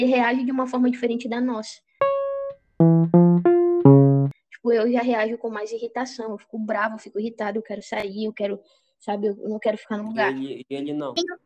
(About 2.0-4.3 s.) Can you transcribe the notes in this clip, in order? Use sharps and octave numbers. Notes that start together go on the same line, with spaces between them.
C#5
E3
F3
F4
C#3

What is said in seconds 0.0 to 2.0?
reage de uma forma diferente da nossa.